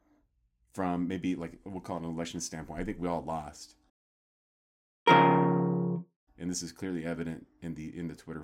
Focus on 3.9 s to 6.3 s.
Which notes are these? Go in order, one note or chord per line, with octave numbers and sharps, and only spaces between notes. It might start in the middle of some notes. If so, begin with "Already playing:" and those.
C#3 F3 A#4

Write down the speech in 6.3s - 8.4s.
and this is clearly evident in the in the Twitter